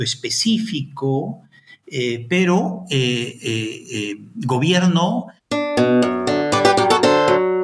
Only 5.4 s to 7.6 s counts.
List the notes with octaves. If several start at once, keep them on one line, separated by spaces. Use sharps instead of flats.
D4
B2
F#2
D3
G3 B4 D5
G4 B4
F#2 G4
F#4 A4
D3 A4 C5
F#3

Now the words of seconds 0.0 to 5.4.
específico, pero gobierno